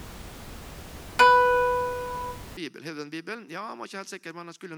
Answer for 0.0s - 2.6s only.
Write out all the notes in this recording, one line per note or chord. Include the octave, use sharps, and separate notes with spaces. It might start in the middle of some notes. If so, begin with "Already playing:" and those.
B4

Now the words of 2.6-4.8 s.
bibel. Har du en bibel? Ja, jeg var ikke helt sikker, men jeg skulle